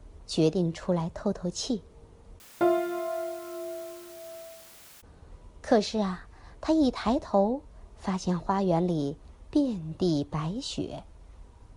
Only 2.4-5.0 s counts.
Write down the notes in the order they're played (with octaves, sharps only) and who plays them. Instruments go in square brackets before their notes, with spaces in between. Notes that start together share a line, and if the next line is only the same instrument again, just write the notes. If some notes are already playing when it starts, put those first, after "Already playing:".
[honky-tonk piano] F4 [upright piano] E5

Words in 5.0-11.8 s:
可是啊，他一抬头，发现花园里遍地白雪。